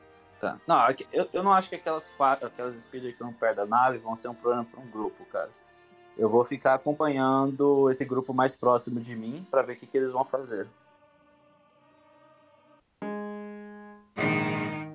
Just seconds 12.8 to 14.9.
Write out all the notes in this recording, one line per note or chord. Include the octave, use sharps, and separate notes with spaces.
G#3
A#1 G#2 D#3